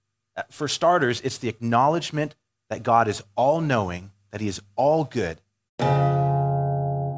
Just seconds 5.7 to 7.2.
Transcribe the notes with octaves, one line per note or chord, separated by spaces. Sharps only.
F2 C#3